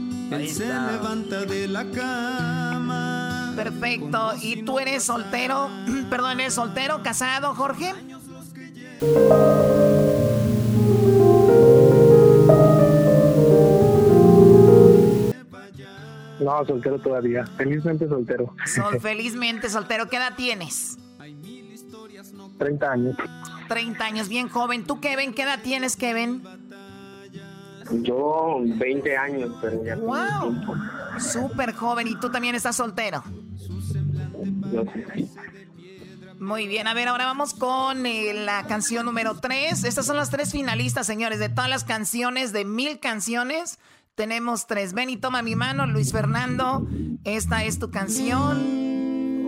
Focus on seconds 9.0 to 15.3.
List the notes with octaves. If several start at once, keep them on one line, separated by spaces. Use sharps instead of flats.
D3 A#4
G#3 C5
D3 D#5
G#3 D5
D3 C5
G#3
D5
D3
G#3 C5
A#2
G#3
A#2
G#3
A#2 G#4
G#3 G4
A#2 G4
G#3 F4
G#3 G4
C3 A#4
C3 C5
D#3 C5
G#3 A#4
C3 G#4
C3
D#3
D3 D#5
G#3
D3 D5
G#3
D3 C5
G#3 D5
D3 A#4
G#3 G4
G#3 G4
A#2 G#4
A#2 G4
F3 F4
G#3 G4
A#2 G4
A#2 G#4
F3 A#4
G#3
C3
C3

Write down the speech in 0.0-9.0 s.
se levanta de la cama. Perfecto. ¿Y tú eres soltero? Perdón, ¿eres soltero, casado, Jorge?